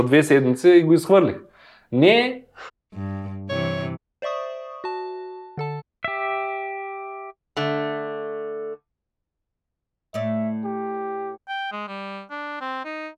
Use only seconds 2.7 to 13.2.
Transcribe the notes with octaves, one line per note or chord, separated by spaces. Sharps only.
G2
C3 E3 C#5
C5 D5 E5 C#6 D#6
F#4 A5
D3 A4 A5
G4 E5
D3 A3
A2 A3 D5 E5
G4
G5
G#3
G3
D4
C4
D#4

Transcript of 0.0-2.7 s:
2 седмици и го изхвърлих. Не,